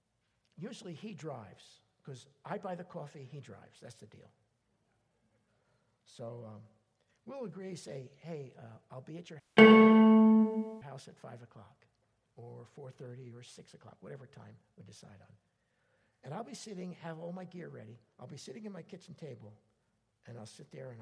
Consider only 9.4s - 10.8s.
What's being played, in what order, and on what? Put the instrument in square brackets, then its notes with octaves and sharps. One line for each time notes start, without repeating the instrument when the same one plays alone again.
[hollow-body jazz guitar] A3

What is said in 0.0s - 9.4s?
usually he drives, because I buy the coffee, he drives. That's the deal. So um, we'll agree, say, hey, uh, I'll be at your